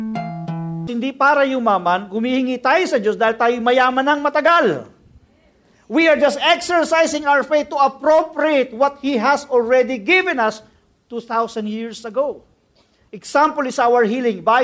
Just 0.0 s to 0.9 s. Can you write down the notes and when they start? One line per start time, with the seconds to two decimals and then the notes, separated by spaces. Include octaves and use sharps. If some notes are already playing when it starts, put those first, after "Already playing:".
Already playing: A3
0.15 E3 F5
0.48 E3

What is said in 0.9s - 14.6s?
hindi para yumaman, humihingi tayo sa Diyos dahil tayo mayaman ng matagal. We are just exercising our faith to appropriate what He has already given us 2,000 years ago. Example is our healing. By